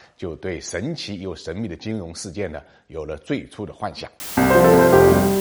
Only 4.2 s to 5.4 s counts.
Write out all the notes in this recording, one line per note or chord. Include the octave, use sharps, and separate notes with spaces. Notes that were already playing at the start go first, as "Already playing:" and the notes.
C2
C5
F3
A4
C2
C5
F1 G4
G3